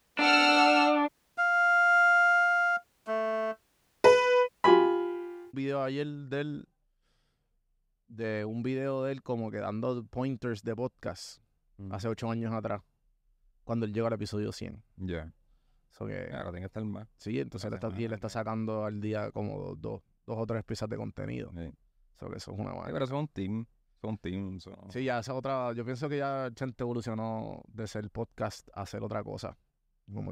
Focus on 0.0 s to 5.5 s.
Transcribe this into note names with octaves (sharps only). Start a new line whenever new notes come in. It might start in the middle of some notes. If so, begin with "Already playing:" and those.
D4 F#5 E6 F6
F5
A3
B4
F4 G4 G#5 B5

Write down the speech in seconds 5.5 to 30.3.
video ayer de él, de un video de él como que dando pointers de podcast Mm. hace ocho años atrás, cuando él llegó al episodio 100. Ya. So que, Ahora tiene que estar más. sí, entonces él está, y él está sacando al día como dos, dos, o tres piezas de contenido. Sí. So que eso es una Sí, pero son un team. Son un team. Sí, ya esa otra... Yo pienso que ya Chente evolucionó de ser podcast a ser otra cosa. Como